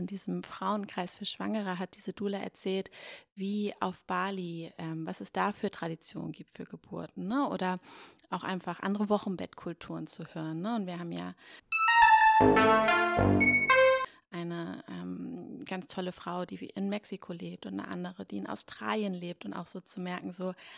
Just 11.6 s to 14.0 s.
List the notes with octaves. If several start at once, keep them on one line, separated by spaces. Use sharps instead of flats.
E6
A#5
A5
A5
G#1
A3
F4
G1
C#7
C5